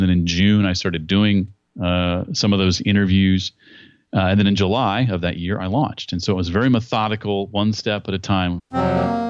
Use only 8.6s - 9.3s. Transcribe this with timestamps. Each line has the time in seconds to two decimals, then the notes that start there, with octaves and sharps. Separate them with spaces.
8.73 F2 C3 F#3 C4
8.95 A#3